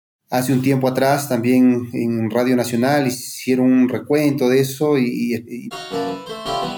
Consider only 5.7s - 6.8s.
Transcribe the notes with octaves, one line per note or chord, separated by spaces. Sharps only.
D#4 F#4 C#5 F5
F#2 E3 A#3 D5 A5
E3
A3 C5
C#4 E4 F4 G4 C5 D5
E3 G3 B3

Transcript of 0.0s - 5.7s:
Hace un tiempo atrás también en Radio Nacional hicieron un recuento de eso y, y